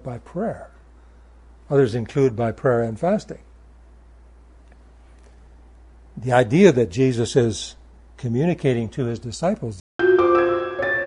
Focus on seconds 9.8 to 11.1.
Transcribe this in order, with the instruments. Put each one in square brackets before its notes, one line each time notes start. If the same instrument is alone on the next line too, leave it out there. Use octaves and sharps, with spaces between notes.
[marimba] F4 F#4 [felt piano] G6
[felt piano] C5 D6
E6 G#6
C#5 A6